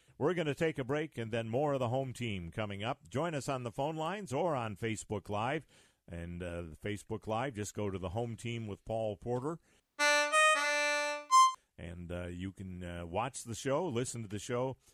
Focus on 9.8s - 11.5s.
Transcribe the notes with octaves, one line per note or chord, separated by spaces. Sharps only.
D4
D#5
D4
C6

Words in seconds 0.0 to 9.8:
We're going to take a break and then more of the home team coming up. Join us on the phone lines or on Facebook Live. And uh, the Facebook Live, just go to the home team with Paul Porter,